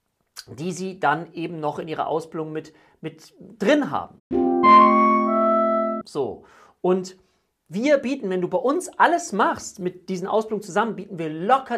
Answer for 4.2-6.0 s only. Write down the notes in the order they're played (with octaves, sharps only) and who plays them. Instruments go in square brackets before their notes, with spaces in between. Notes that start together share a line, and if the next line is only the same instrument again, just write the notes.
[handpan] C4 F4 G4
[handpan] A3 D#5 [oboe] C6
[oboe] C#6
E5